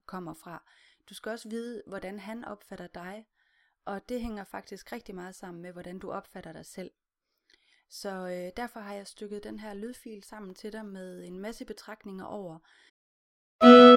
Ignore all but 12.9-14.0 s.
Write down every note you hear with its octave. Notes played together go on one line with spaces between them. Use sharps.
B3 E5